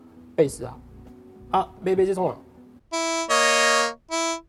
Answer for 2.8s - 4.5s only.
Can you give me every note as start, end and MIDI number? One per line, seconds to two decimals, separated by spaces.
2.93 3.22 64
3.30 3.87 58
3.30 3.87 73
3.30 3.87 75
4.11 4.33 64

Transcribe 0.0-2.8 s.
贝斯啊，啊，贝贝这种啊，